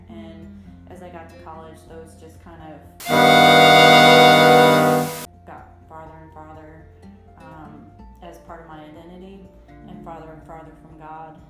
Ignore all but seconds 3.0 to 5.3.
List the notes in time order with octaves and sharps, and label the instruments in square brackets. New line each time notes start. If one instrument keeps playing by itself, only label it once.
[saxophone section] G2 D#3 B3 [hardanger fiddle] F5 F#5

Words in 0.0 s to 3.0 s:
And as I got to college, those just kind of